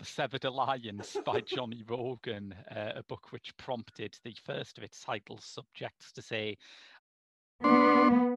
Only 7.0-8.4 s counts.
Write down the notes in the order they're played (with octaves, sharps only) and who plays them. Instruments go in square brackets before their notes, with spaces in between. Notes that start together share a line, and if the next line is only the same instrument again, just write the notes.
[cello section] B3 [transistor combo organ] D4 C6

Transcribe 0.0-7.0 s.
Severed Alliance by Johnny Rogan, uh, a book which prompted the first of its title subjects to say,